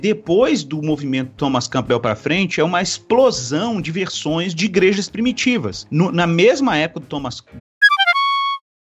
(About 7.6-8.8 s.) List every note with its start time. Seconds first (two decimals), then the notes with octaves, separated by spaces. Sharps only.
7.82 G#6
7.90 D6
7.98 G5
8.06 F5
8.14 C#6